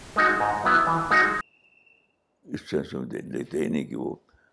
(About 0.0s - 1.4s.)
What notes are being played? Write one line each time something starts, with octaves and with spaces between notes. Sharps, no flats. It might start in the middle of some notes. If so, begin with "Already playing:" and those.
G#3 D#4 F#4
G#2
F#3 B3 E4
E3
G#3 D#4 F#4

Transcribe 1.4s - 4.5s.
اس سینس میں دیتے ہی نہیں کہ وہ